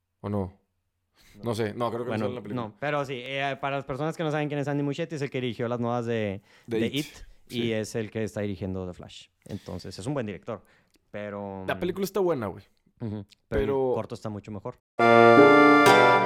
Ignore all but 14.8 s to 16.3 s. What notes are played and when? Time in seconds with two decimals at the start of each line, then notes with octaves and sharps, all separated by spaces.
14.99 A#2 D5 F5
15.37 D3 D4 G#4
15.86 B2 G3 G4 A4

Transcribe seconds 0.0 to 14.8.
¿O no? No, sé. No, creo que no Bueno, sale en la película. no, pero sí, eh, para las personas que no saben quién es Andy Muschietti, es el que dirigió las nuevas de, De de It, It, sí. y es el que está dirigiendo The Flash. Entonces, es un buen director, pero... La película está buena, güey. Ujú, pero, pero- el corto está mucho mejor.